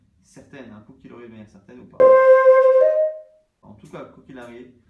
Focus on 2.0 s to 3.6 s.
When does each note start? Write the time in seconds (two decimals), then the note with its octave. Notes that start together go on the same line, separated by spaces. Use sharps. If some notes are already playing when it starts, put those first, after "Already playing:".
Already playing: C5
2.60 C5
2.71 C5
2.80 D#5